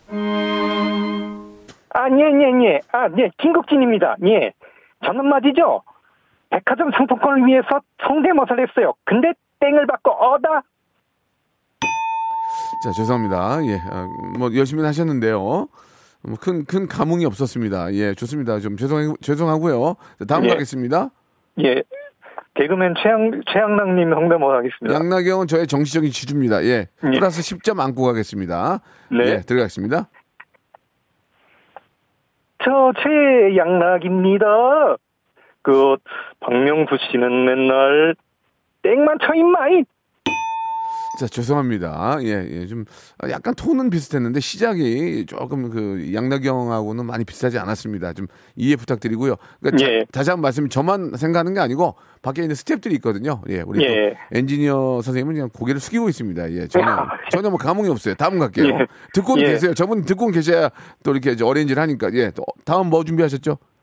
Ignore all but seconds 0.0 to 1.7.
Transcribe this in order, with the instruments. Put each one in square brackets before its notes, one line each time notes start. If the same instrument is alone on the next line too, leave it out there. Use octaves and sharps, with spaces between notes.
[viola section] G#3 D#4 C6